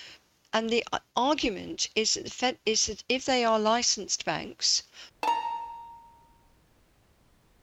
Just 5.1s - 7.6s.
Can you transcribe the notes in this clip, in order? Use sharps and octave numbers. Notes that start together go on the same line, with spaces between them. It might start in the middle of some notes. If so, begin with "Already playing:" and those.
A5 A#5